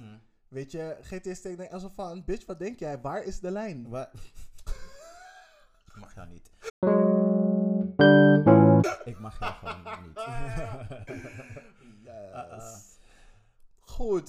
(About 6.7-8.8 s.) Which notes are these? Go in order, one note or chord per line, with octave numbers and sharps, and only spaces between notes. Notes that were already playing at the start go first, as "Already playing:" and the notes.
F#3 G#3
D3 G3 G6
A2 E3 C#4 F4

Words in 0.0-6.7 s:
Weet je, GTST denkt alsof van... Bitch, wat denk jij? Waar is de lijn? Ik mag jou niet.